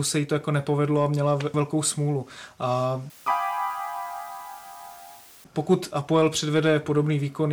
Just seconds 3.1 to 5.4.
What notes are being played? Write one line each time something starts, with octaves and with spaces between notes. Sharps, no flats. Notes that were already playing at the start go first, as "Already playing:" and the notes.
F5 G5 G#5 B5 D6 D#6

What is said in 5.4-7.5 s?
pokud Apoel předvede podobný výkon